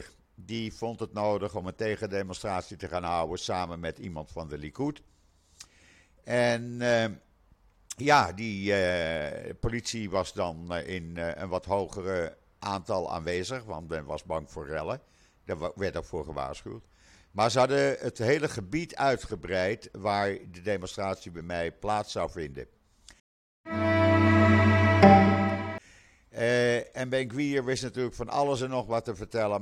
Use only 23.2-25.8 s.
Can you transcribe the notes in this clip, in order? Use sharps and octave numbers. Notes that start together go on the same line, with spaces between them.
G2 A3 E4
G3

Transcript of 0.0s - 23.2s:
Die vond het nodig om een tegendemonstratie te gaan houden samen met iemand van de Likud. En eh, ja, die politie was dan in een wat hogere aantal aanwezig, want men was bang voor rellen. Daar werd ook voor gewaarschuwd. Maar ze hadden het hele gebied uitgebreid waar de demonstratie bij mij plaats zou vinden.